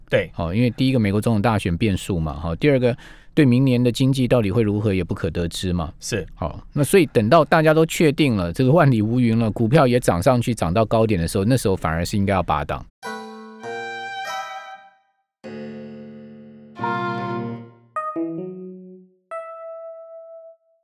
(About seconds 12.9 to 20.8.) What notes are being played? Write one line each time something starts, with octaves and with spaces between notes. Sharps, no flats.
A3 B4 G5
A#2 G5
D#5 E5 B5
D2 G#2
C2 A#2 F4 A#4
D#2
D#5
E3
F#3
E5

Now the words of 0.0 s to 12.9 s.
对，好，因为第一个美国总统大选变数嘛，哈，第二个对明年的经济到底会如何也不可得知嘛。是，好，那所以等到大家都确定了，这个万里无云了，股票也涨上去，涨到高点的时候，那时候反而是应该要拔档。